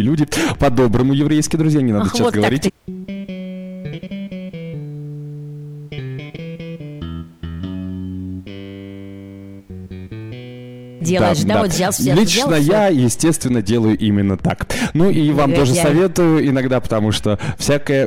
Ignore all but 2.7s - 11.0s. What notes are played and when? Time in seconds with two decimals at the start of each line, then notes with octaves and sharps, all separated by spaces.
2.88 F#3
3.08 G3
3.28 F#3
3.85 D3
3.93 E3
4.03 F#3
4.11 G3
4.31 F#3
4.53 E3
4.73 D3
5.92 D3
5.98 C3
6.18 D3
6.34 D3
6.38 E3
6.59 E3
6.80 D3
7.01 E2
7.43 E2
7.63 F#2
8.46 G2
9.70 F#2
9.91 F#2
10.11 A2
10.32 B2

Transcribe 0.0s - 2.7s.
люди. По-доброму еврейские друзья, не надо Ах, сейчас вот так говорить. ты